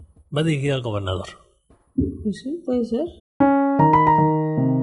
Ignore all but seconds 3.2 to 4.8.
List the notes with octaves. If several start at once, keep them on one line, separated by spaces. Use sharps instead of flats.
C#4
D#3 A#5
B5
A#5
D#3
C3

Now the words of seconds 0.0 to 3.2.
va dirigido al gobernador. Pues sí, puede ser.